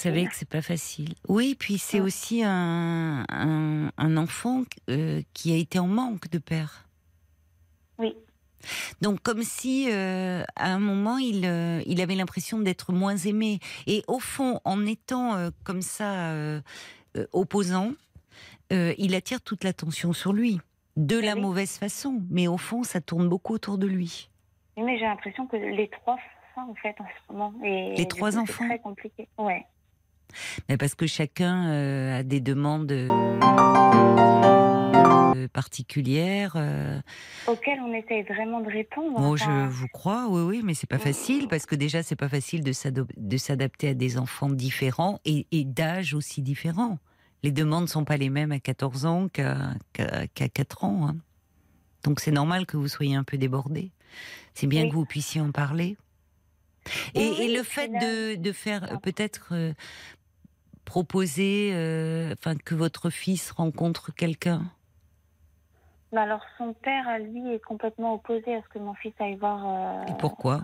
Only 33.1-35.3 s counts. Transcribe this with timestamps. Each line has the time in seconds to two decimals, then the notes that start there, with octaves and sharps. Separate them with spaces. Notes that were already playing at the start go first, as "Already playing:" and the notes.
Already playing: A#2 G3 A#5
33.41 C3 G5 C6
33.45 G3
33.58 A#5 D6
33.75 G5 C6
33.92 A#2 G5 C6
33.95 G3
34.17 F5 A#5
34.42 C3 G3 D5 G5
34.93 C3 F5 A#5
34.98 F3
35.05 D6
35.10 G5 C6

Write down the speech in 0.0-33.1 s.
savez que c'est pas facile. Oui, puis c'est Mm. aussi un, un, un enfant euh, qui a été en manque de père. Oui. Donc comme si euh, à un moment il euh, il avait l'impression d'être moins aimé et au fond en étant euh, comme ça euh, opposant, euh, il attire toute l'attention sur lui de la oui. mauvaise façon, mais au fond ça tourne beaucoup autour de lui. Oui, mais j'ai l'impression que les trois font ça, en fait, en ce moment. Et Les trois coup, c'est enfants très compliqué. Ouais. Mais parce que chacun euh, a des demandes